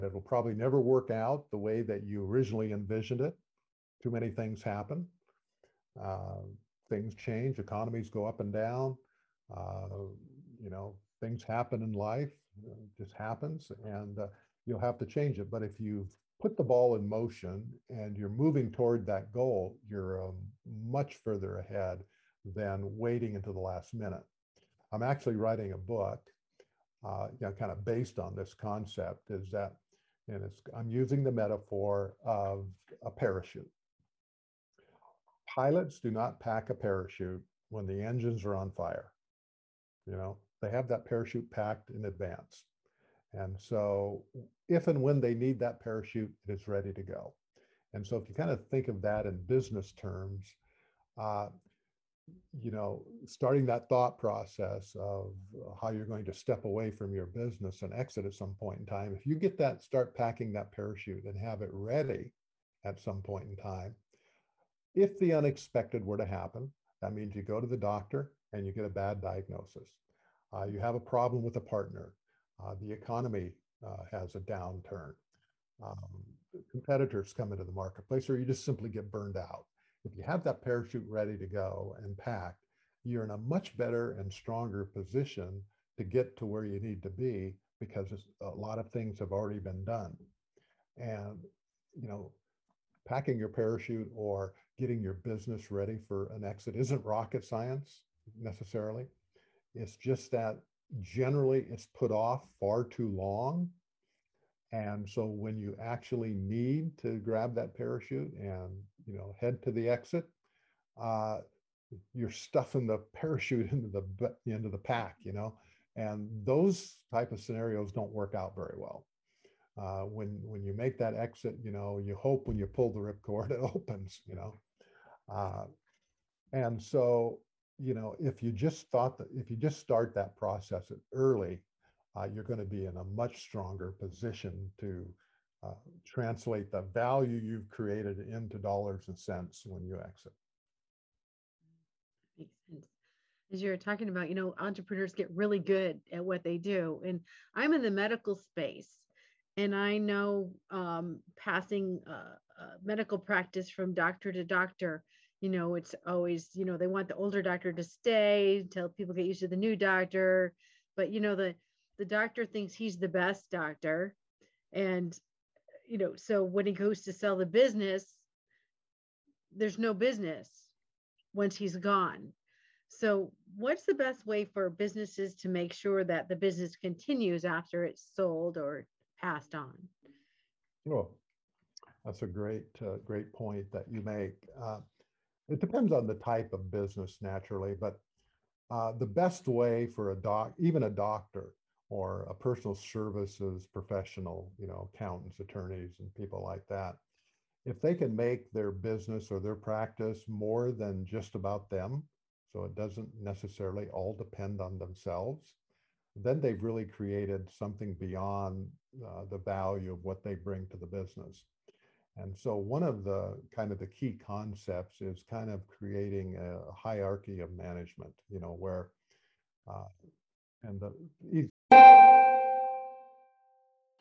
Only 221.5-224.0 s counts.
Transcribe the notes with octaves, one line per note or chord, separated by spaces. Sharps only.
C5 G5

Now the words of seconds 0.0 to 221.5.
it'll probably never work out the way that you originally envisioned it. Too many things happen. Uh, things change, economies go up and down. Uh, you know, things happen in life, it just happens, and uh, you'll have to change it. But if you've put the ball in motion and you're moving toward that goal, you're um, much further ahead than waiting until the last minute. I'm actually writing a book, uh, you know, kind of based on this concept. Is that, and it's I'm using the metaphor of a parachute. Pilots do not pack a parachute when the engines are on fire. You know, they have that parachute packed in advance. And so, if and when they need that parachute, it is ready to go. And so, if you kind of think of that in business terms, uh, you know, starting that thought process of how you're going to step away from your business and exit at some point in time, if you get that, start packing that parachute and have it ready at some point in time, if the unexpected were to happen, that means you go to the doctor and you get a bad diagnosis. Uh, you have a problem with a partner uh, the economy uh, has a downturn. Um, competitors come into the marketplace, or you just simply get burned out. If you have that parachute ready to go and packed, you're in a much better and stronger position to get to where you need to be because a lot of things have already been done. And, you know, packing your parachute or getting your business ready for an exit isn't rocket science necessarily. It's just that generally it's put off far too long. And so when you actually need to grab that parachute and you know head to the exit, uh, you're stuffing the parachute into the into the pack, you know, and those type of scenarios don't work out very well. Uh, when when you make that exit, you know, you hope when you pull the ripcord it opens, you know, uh, and so you know, if you just thought that if you just start that process early, uh, you're going to be in a much stronger position to uh, translate the value you've created into dollars and cents when you exit. Makes sense. As you're talking about, you know, entrepreneurs get really good at what they do. And I'm in the medical space and I know um, passing uh, uh medical practice from doctor to doctor you know it's always you know they want the older doctor to stay until people get used to the new doctor but you know the the doctor thinks he's the best doctor and you know, so when he goes to sell the business, there's no business once he's gone. So, what's the best way for businesses to make sure that the business continues after it's sold or passed on? Well, that's a great, uh, great point that you make. Uh, it depends on the type of business, naturally, but uh, the best way for a doc, even a doctor or a personal services professional, you know, accountants, attorneys, and people like that, if they can make their business or their practice more than just about them, so it doesn't necessarily all depend on themselves, then they've really created something beyond uh, the value of what they bring to the business. And so one of the kind of the key concepts is kind of creating a hierarchy of management, you know, where, uh, and the,